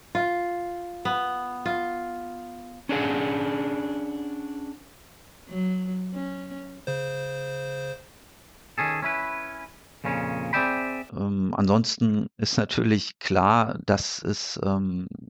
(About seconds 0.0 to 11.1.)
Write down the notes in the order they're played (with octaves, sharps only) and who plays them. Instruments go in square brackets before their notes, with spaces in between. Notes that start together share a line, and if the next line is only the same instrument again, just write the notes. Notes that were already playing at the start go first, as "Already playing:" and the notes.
[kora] F4
B3
F4
[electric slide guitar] C#4 D4 G#4 F#5
[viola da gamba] F#3
C#4
[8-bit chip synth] C#3 C5
[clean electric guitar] D#3 C#4 G#4 A4
C#4 E4 B4
F2 A#2 C#3 C#4
C4 G#4 D5 E5 G5 B5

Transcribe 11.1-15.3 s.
Ähm, ansonsten ist natürlich klar, dass es ähm,